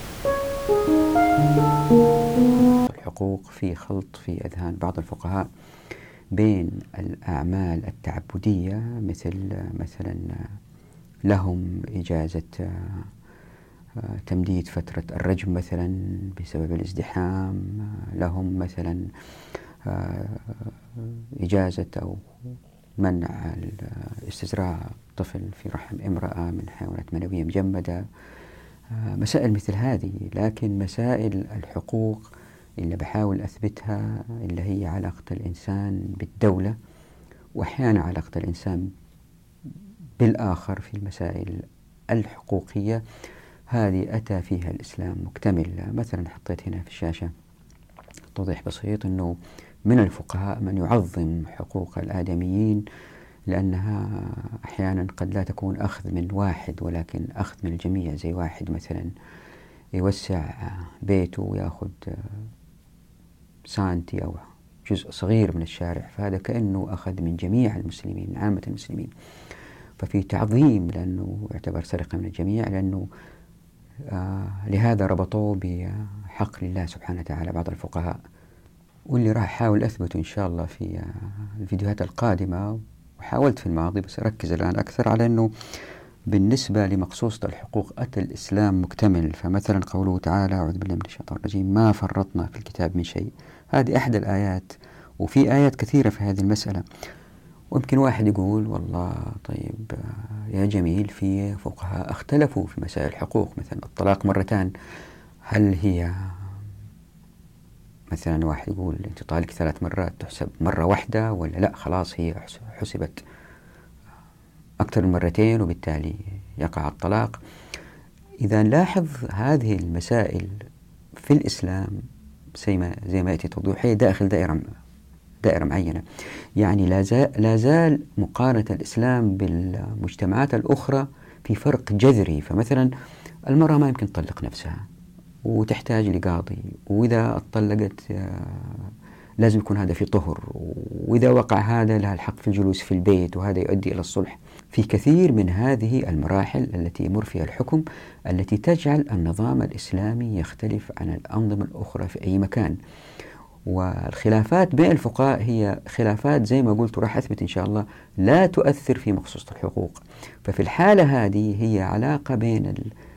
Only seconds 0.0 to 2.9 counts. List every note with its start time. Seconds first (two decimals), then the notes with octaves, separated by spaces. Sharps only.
0.25 C#5
0.69 G#4
0.87 D#4
1.15 F5
1.38 D3
1.57 A4
1.90 A#3
2.36 B3
2.59 B3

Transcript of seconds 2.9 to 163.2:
الحقوق في خلط في أذهان بعض الفقهاء. بين الأعمال التعبدية مثل مثلا لهم إجازة تمديد فترة الرجم مثلا بسبب الازدحام لهم مثلا إجازة أو منع استزراع طفل في رحم امرأة من حيوانات منوية مجمدة. مسائل مثل هذه لكن مسائل الحقوق اللي بحاول أثبتها اللي هي علاقة الإنسان بالدولة وأحيانا علاقة الإنسان بالآخر في المسائل الحقوقية. هذه أتى فيها الإسلام مكتمل. مثلا حطيت هنا في الشاشة توضيح بسيط أنه من الفقهاء من يعظم حقوق الآدميين لأنها أحيانا قد لا تكون أخذ من واحد ولكن أخذ من الجميع. زي واحد مثلا يوسع بيته ويأخذ سانتي أو جزء صغير من الشارع فهذا كأنه أخذ من جميع المسلمين من عامة المسلمين. ففي تعظيم لأنه يعتبر سرقة من الجميع لأنه آه لهذا ربطوه بحق لله سبحانه وتعالى بعض الفقهاء. واللي راح أحاول أثبته إن شاء الله في آه الفيديوهات القادمة وحاولت في الماضي بس أركز الآن أكثر على أنه بالنسبة لمقصوصة الحقوق أتى الإسلام مكتمل. فمثلا قوله تعالى أعوذ بالله من الشيطان الرجيم ما فرطنا في الكتاب من شيء. هذه أحد الآيات وفي آيات كثيرة في هذه المسألة. ويمكن واحد يقول والله طيب يا جميل في فقهاء اختلفوا في مسائل الحقوق مثلا الطلاق مرتان. هل هي مثلا واحد يقول أنت طالق ثلاث مرات تحسب مرة واحدة ولا لا؟ خلاص هي حسبت أكثر من مرتين وبالتالي يقع الطلاق. إذا نلاحظ هذه المسائل في الإسلام زي ما زي ما يأتي توضيح هي داخل دائرة دائرة معينة. يعني لا زال, لا زال مقارنة الإسلام بالمجتمعات الأخرى في فرق جذري. فمثلا المرأة ما يمكن تطلق نفسها وتحتاج لقاضي. وإذا اتطلقت لازم يكون هذا في طهر. وإذا وقع هذا لها الحق في الجلوس في البيت وهذا يؤدي إلى الصلح. في كثير من هذه المراحل التي يمر فيها الحكم التي تجعل النظام الإسلامي يختلف عن الأنظمة الأخرى في أي مكان. والخلافات بين الفقهاء هي خلافات زي ما قلت وراح أثبت إن شاء الله لا تؤثر في مقصوصة الحقوق. ففي الحالة هذه هي علاقة بين ال...